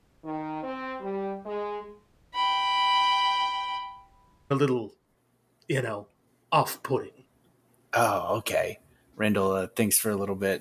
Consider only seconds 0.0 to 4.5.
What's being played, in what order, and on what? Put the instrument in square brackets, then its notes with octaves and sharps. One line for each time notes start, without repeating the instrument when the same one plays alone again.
[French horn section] D#3
C4
G3
G#3
[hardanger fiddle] G5 B5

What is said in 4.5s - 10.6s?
a little, you know, off-putting. Oh, okay. Randall uh, thinks for a little bit